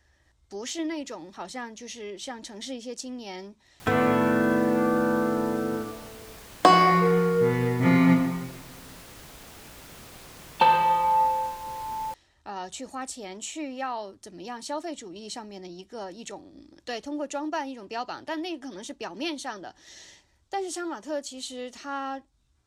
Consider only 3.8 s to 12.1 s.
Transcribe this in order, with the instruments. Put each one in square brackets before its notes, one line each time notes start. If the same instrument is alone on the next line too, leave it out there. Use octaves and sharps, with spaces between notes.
[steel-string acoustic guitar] A2 D#3 B3 [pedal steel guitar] A3 D4
[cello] F3 [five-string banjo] F#4
[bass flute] A#4
[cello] B2
[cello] C3 F3 [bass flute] C4
[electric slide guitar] C5 A5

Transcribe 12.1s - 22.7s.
呃，去花钱去要怎么样消费主义上面的一个一种对，通过装扮一种标榜，但那个可能是表面上的。但是杀马特其实它